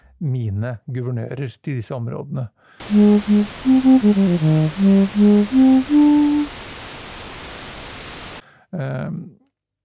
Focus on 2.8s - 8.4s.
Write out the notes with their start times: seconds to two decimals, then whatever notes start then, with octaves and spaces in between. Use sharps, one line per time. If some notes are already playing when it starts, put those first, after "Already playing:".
2.90 G#3
3.27 G#3
3.65 C4
3.83 C4
4.02 G#3
4.15 G3
4.27 F3
4.40 D#3
4.77 G3
5.15 G#3
5.52 C4
5.89 D4